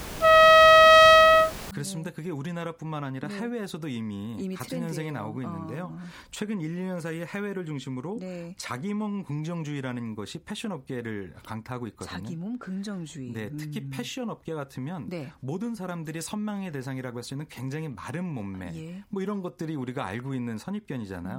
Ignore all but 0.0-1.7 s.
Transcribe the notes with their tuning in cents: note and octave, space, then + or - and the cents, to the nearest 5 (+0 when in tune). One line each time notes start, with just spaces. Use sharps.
D#5 +45